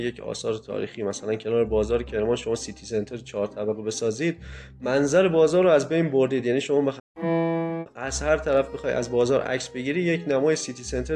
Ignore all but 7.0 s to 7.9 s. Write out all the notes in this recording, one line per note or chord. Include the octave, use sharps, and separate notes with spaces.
E3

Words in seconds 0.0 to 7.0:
یک آثار تاریخی مثلا کنار بازار کرمان شما سیتی سنتر چهار طبقه بسازید منظر بازار رو از بین بردید. یعنی شما